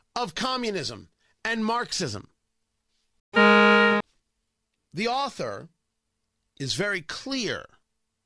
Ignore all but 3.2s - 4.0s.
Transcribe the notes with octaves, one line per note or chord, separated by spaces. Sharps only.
G#3 A#4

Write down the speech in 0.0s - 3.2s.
of communism and Marxism.